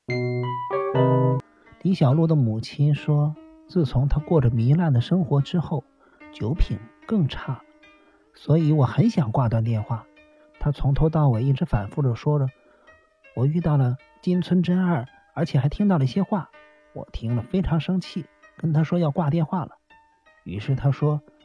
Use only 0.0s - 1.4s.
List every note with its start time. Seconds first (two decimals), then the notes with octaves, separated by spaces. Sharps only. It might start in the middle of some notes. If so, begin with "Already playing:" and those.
0.09 B2 C7
0.43 B5
0.71 G4 C#5
0.94 C3 D#3 D#4 B4 A5 B5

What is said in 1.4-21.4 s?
李小璐的母亲说，自从他过着糜烂的生活之后，酒品更差。所以我很想挂断电话。他从头到尾一直反复的说着：“我遇到了金村真二。”而且还听到了一些话，我听了非常生气，跟他说要挂电话了。于是他说